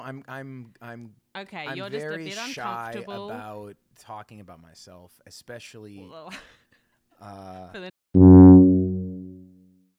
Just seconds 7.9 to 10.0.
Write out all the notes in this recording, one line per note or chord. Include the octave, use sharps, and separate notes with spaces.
F#2